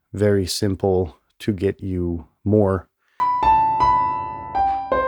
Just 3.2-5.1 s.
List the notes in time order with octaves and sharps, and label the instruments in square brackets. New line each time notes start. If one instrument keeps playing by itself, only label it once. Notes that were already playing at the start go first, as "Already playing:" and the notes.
Already playing: [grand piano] B5
A5
B5
G5
C5